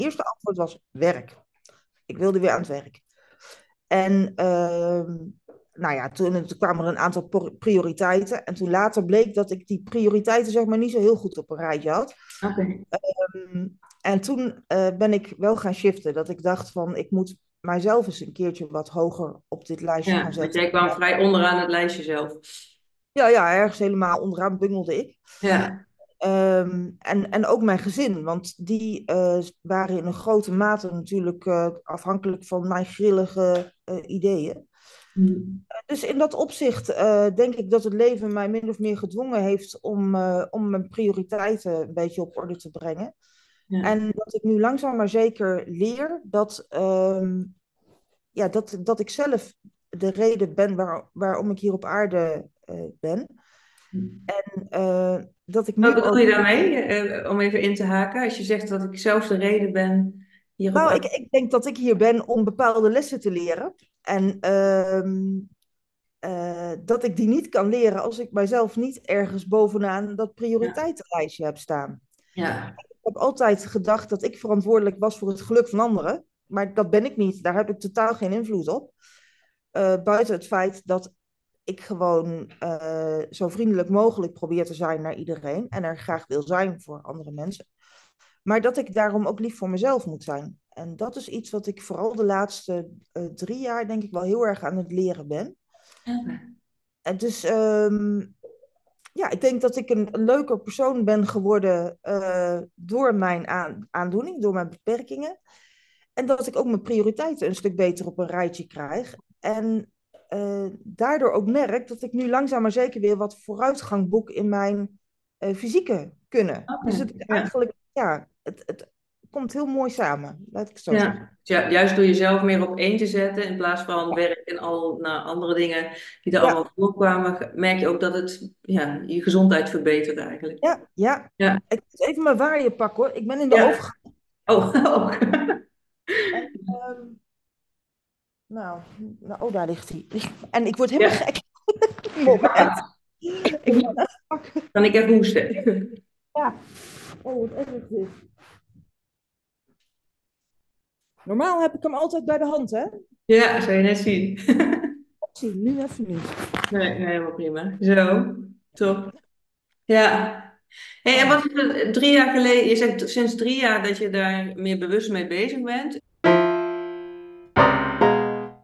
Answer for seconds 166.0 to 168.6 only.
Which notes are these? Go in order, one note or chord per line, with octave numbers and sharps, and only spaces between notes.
F3 E4
C#2 C3 C5 D5 A#5 D#6
B2 G#3 F5 A#5